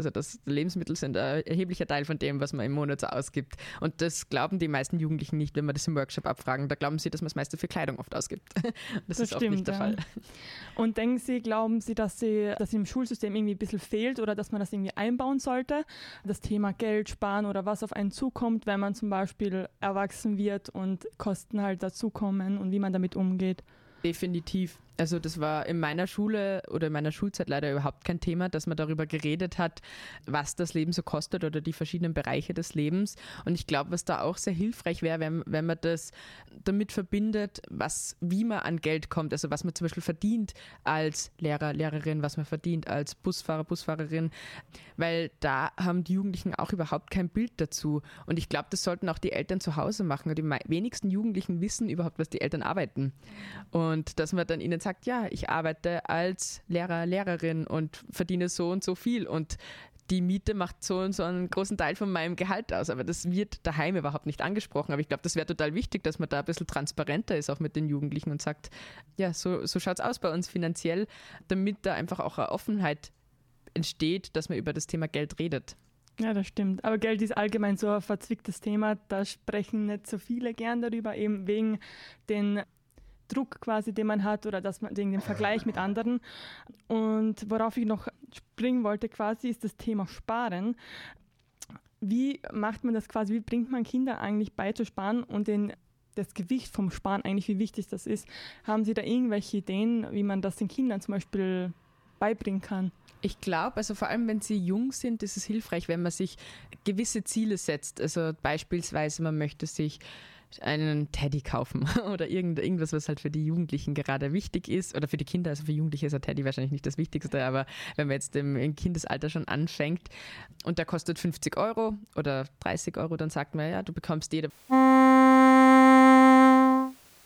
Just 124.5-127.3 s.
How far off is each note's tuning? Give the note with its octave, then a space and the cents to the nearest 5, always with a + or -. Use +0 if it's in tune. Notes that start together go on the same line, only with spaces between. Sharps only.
C4 +5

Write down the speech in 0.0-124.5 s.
Also das Lebensmittel sind ein erheblicher Teil von dem, was man im Monat so ausgibt. Und das glauben die meisten Jugendlichen nicht, wenn wir das im Workshop abfragen. Da glauben sie, dass man das meiste für Kleidung oft ausgibt. Das, das ist stimmt, nicht der ja. Fall. Und denken Sie, glauben Sie, dass Sie, dass im Schulsystem irgendwie ein bisschen fehlt oder dass man das irgendwie einbauen sollte? Das Thema Geld sparen oder was auf einen zukommt, wenn man zum Beispiel erwachsen wird und Kosten halt dazukommen und wie man damit umgeht? Definitiv. Also das war in meiner Schule oder in meiner Schulzeit leider überhaupt kein Thema, dass man darüber geredet hat, was das Leben so kostet oder die verschiedenen Bereiche des Lebens. Und ich glaube, was da auch sehr hilfreich wäre, wenn, wenn man das damit verbindet, was, wie man an Geld kommt, also was man zum Beispiel verdient als Lehrer, Lehrerin, was man verdient als Busfahrer, Busfahrerin, weil da haben die Jugendlichen auch überhaupt kein Bild dazu. Und ich glaube, das sollten auch die Eltern zu Hause machen. Die wenigsten Jugendlichen wissen überhaupt, was die Eltern arbeiten. Und dass man dann ihnen sagt, ja, ich arbeite als Lehrer, Lehrerin und verdiene so und so viel und die Miete macht so und so einen großen Teil von meinem Gehalt aus, aber das wird daheim überhaupt nicht angesprochen. Aber ich glaube, das wäre total wichtig, dass man da ein bisschen transparenter ist, auch mit den Jugendlichen und sagt, ja, so, so schaut es aus bei uns finanziell, damit da einfach auch eine Offenheit entsteht, dass man über das Thema Geld redet. Ja, das stimmt. Aber Geld ist allgemein so ein verzwicktes Thema. Da sprechen nicht so viele gern darüber, eben wegen den Druck quasi, den man hat oder dass man den Vergleich mit anderen. Und worauf ich noch springen wollte quasi, ist das Thema Sparen. Wie macht man das quasi, wie bringt man Kinder eigentlich bei zu sparen und den das Gewicht vom Sparen eigentlich, wie wichtig das ist. Haben Sie da irgendwelche Ideen, wie man das den Kindern zum Beispiel beibringen kann? Ich glaube, also vor allem wenn sie jung sind, ist es hilfreich, wenn man sich gewisse Ziele setzt. Also beispielsweise, man möchte sich einen Teddy kaufen oder irgend, irgendwas, was halt für die Jugendlichen gerade wichtig ist oder für die Kinder, also für Jugendliche ist ein Teddy wahrscheinlich nicht das Wichtigste, aber wenn man jetzt im, im Kindesalter schon anfängt und der kostet 50 Euro oder 30 Euro, dann sagt man, ja, du bekommst jede